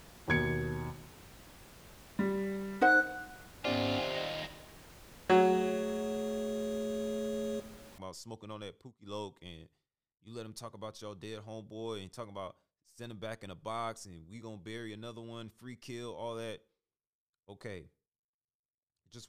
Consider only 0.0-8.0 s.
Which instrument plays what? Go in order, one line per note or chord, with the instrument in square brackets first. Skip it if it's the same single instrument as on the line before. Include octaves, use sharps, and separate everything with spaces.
[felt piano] D#2 B2 G#6 C#7
[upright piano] G3
[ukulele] D#4 C5 F#5 [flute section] F#6
[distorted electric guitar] D#2 F4 [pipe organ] G#2 B3 C#4 [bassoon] C3 [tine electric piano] D5
[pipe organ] D#5
[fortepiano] F#3 [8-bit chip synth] A3 G#4 C#5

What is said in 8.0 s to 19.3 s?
about smoking on that Pookie Loc, and you let him talk about your dead homeboy and talking about send him back in a box, and we gonna bury another one, free kill, all that." Okay, just